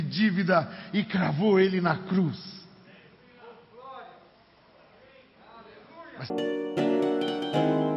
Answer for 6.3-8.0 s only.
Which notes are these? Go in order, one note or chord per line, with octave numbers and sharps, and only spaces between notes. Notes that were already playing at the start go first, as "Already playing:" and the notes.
Already playing: F#3 A#3 D4
D5
F#3 A#3 D4 E5
F#5
G5
F#5
G5
D#3 G#3 C4 E4 F#5